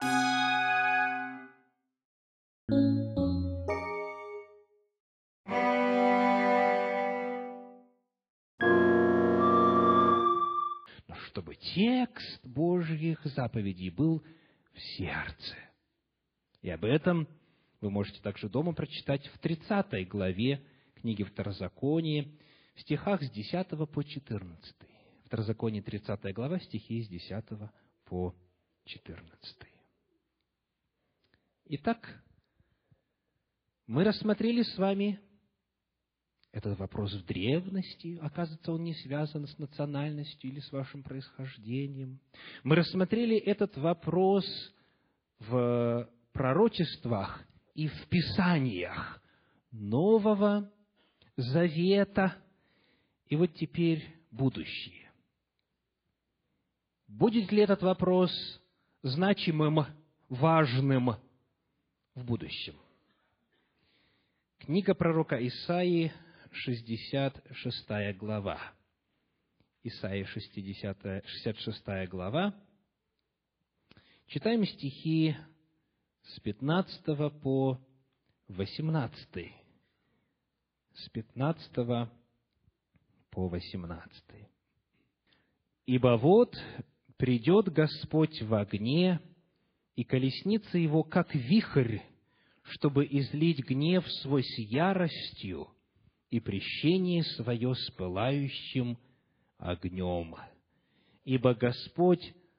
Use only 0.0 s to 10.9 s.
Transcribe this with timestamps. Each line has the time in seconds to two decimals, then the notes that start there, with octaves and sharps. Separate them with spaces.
0.01 C3 F#5 G#5 D#6
2.69 A2 C#4
3.17 F2 C#4
3.68 G#4 D#5 A#5 D6 C#7
5.47 G3 B3
8.61 F#2 B2 A#3 F4 G#6
9.39 D6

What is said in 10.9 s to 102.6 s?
но чтобы текст Божьих заповедей был в сердце. И об этом вы можете также дома прочитать в 30 главе книги Второзакония, в стихах с 10 по 14. Второзаконие, 30 глава, стихи с 10 по 14. Итак, мы рассмотрели с вами этот вопрос в древности, оказывается, он не связан с национальностью или с вашим происхождением. Мы рассмотрели этот вопрос в пророчествах и в Писаниях Нового Завета и вот теперь будущее. Будет ли этот вопрос значимым, важным в будущем? Книга пророка Исаии, 66 глава. Исаия, 60, 66 глава. Читаем стихи с 15 по 18. С 15 по 18. «Ибо вот придет Господь в огне, и колесница его, как вихрь, чтобы излить гнев свой с яростью и прещение свое с пылающим огнем. Ибо Господь